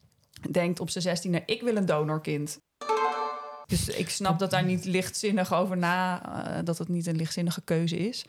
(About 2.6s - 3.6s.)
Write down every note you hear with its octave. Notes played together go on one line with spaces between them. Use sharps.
D5
A4
C5
F#5
D5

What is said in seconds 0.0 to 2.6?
denkt op zijn zestiende, ik wil een donorkind.